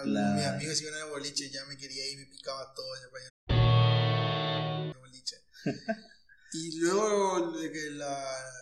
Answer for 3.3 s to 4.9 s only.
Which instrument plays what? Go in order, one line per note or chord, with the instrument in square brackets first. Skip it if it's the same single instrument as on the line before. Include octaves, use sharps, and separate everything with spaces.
[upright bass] A#2 [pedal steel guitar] D#3 [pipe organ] F#4 [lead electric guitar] A4 C#5